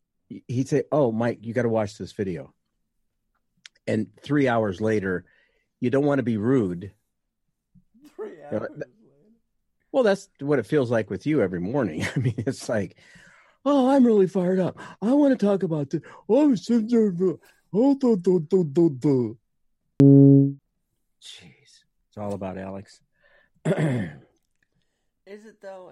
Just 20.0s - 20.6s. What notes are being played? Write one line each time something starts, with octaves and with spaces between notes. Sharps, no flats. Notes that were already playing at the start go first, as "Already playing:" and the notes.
Already playing: C#3